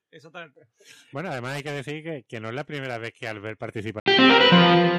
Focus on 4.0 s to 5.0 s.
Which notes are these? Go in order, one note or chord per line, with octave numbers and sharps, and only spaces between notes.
G4
C4
A#4
B4
F3